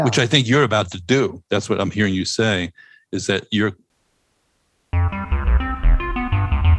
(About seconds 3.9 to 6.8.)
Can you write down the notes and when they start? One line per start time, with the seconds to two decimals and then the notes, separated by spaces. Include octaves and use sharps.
4.93 F2
5.12 G3
5.31 C#2
5.47 A#1
5.60 C4
5.83 E1
6.00 F4
6.16 B3
6.32 G2
6.52 C#2
6.64 E2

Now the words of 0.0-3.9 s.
which I think you're about to do. That's what I'm hearing you say. Is that you're